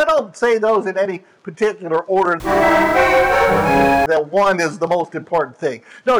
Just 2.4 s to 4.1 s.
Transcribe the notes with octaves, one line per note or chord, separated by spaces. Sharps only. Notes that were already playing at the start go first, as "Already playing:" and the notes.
D3 G3 E4 F#4 G4
D#4 E4 E5
F#4 C5 F#5 G5
A4 A#4 C#5 F#5 G5
G2 D#3 E3 G3
C#3 G#5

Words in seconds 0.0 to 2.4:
I don't say those in any particular order